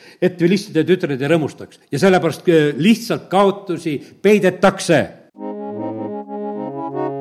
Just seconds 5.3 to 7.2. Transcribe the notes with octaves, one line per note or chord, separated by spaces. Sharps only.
G#3 C4 D#4
C#4
A2
C4 D#4
G#3 C4 D#4
C#4
G#3 C#4
C#4
C#3 C4 D#4
C#4 E4
C#3
D#4 F#4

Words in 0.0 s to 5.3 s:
et vilistide tütred ei rõõmustaks ja sellepärast äh, lihtsalt kaotusi peidetakse.